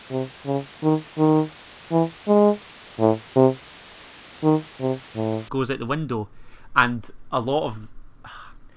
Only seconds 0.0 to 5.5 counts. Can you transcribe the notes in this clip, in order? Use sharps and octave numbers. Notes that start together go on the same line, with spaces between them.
C3
C#3
D#3
D#3
E3
G#3
A2
C3
D#3
C3
A2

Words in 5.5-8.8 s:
goes out the window. And a lot of.